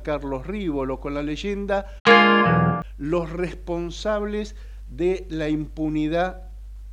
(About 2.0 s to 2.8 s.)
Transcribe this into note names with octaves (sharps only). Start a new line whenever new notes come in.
G#3 A#3 D4 F4 G#5
B1 E2